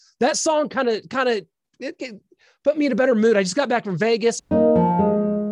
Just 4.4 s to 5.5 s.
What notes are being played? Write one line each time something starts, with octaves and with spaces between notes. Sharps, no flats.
A#3 D#4
F3
G#3